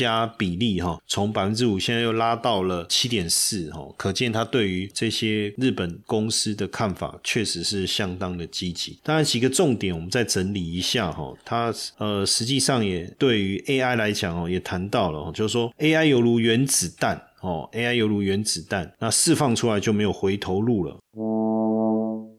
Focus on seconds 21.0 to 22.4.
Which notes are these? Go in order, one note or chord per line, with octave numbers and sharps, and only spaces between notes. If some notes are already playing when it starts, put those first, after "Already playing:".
A2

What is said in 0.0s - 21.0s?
加比例哈，从百分之五现在又拉到了七点四哈，可见他对于这些日本公司的看法确实是相当的积极。当然几个重点我们再整理一下哈，他呃实际上也对于 AI 来讲哦，也谈到了，就是说 AI 犹如原子弹。哦，AI 犹如原子弹，那释放出来就没有回头路了。